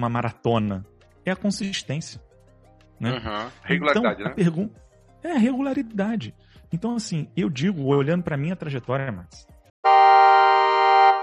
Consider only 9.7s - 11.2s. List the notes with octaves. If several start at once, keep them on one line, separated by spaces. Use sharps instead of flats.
G4 A#4 D#5 G5 C6 F6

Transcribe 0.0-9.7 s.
uma maratona? É a consistência. Né? Uhum. Regularidade, então, né? Pergunta... É a regularidade. Então, assim, eu digo, olhando para minha trajetória, Max,